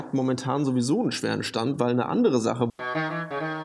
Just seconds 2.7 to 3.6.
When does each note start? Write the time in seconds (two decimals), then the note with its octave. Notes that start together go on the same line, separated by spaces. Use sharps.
2.79 B2
2.95 D#3
3.10 E3
3.30 C#3
3.40 D#3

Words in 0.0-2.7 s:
hat momentan sowieso einen schweren Stand, weil eine andere Sache,